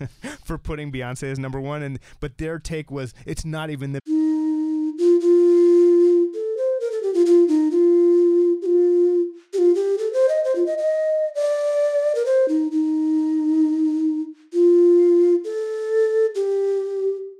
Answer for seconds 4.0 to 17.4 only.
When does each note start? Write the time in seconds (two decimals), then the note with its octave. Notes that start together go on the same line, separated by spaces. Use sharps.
4.07 D#4
4.98 F4
5.20 F4
6.34 A4
6.57 C5
6.80 A#4
6.92 A4
7.03 G4
7.14 F4
7.26 F4
7.48 D#4
7.71 F4
8.62 G4
8.66 F4
9.53 G4
9.58 F4
9.75 G4
9.98 A4
10.13 C5
10.29 D#5
10.44 C5
10.56 F4
10.66 D#5
10.78 D#5
11.35 D5
12.15 A#4
12.26 C5
12.49 D#4
12.72 D#4
14.53 F4
15.44 A4
16.35 G4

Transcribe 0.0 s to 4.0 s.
for putting Beyonce as number one, and but their take was it's not even the